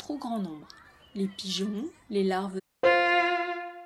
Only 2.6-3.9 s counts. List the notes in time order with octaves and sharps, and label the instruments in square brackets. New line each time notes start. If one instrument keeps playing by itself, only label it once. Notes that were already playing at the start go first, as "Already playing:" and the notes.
[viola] F4 [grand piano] C5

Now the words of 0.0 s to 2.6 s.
trop grand nombre. Les pigeons, les larves